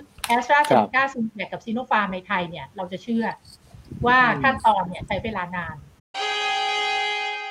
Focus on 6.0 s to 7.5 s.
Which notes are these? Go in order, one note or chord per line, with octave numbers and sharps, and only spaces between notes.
G#4 G5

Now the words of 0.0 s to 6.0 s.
แอสตราเซเนกาซิโนแวคกับซีโนฟาร์มในไทยเนี่ยเราจะเชื่อว่าอืมขั้นตอนเนี่ยใช้เวลานาน